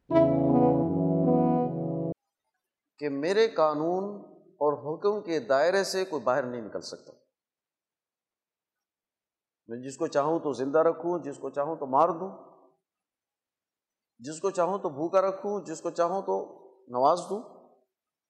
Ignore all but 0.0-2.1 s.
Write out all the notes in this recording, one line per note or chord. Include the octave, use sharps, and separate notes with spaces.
E2 C#3 E3 E4
B3
F#2 E3
B3
F#2 C#3 E3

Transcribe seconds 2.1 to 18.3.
کہ میرے قانون اور حکم کے دائرے سے کوئی باہر نہیں نکل سکتا۔ میں جس کو چاہوں تو زندہ رکھوں، جس کو چاہوں تو مار دوں۔ جس کو چاہوں تو بھوکا رکھوں، جس کو چاہوں تو نواز دوں۔